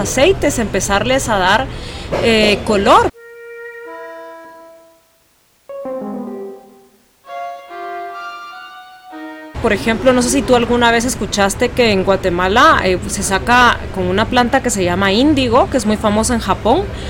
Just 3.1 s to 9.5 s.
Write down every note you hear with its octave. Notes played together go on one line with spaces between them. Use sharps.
A#4
E4
C#5
C4
G#3
B3
G4
C#5 F5
F4 G4
D6 F6
F#5
D#4 A#4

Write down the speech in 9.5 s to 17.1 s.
Por ejemplo, no sé si tú alguna vez escuchaste que en Guatemala eh, se saca con una planta que se llama índigo, que es muy famosa en Japón.